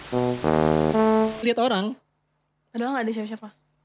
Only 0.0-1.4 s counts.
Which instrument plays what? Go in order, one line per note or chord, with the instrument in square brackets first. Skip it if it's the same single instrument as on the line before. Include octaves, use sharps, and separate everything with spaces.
[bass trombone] B2
D#2
A3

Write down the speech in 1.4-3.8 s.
lihat orang. Padahal nggak ada siapa-siapa.